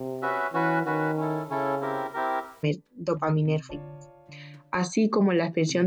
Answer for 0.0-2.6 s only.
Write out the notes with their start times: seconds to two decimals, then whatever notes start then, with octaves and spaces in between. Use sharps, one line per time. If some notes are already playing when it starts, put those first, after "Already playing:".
Already playing: C3
0.22 C#4 F#4 B4 E5
0.53 E3 C#4 F#4 B4
0.86 D#3 C#4 F#4 B4
1.17 C#4 E4 A4
1.49 C#3 C#4 E4 A4
1.81 C4 E4 G4 A#4
2.14 C4 E4 G4 A#4